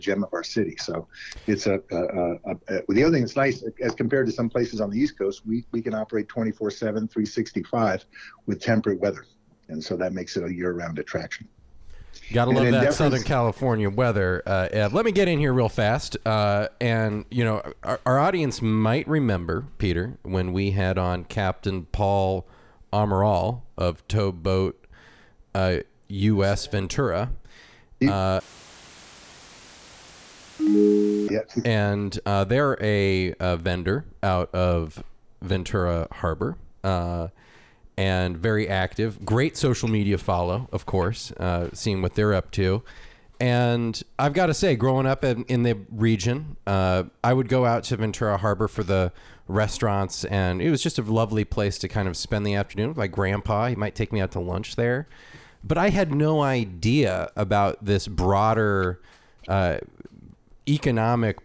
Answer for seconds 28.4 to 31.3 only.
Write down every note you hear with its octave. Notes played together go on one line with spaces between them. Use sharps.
D#4
G#3
G#4